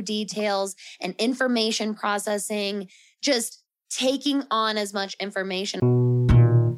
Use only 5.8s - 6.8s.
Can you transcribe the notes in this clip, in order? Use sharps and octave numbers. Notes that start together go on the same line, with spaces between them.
B2
A#2 D#3